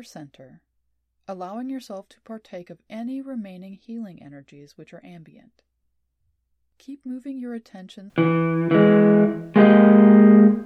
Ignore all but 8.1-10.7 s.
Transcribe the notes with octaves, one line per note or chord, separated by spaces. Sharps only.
E3
E3 G#3
G#3 A#3 G4 D#5